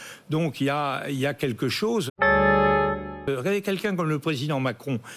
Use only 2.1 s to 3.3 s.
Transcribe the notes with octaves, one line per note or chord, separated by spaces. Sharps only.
D2 G3 G#4 A4 C#5 A6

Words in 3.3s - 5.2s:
Regardez quelqu'un comme le président Macron,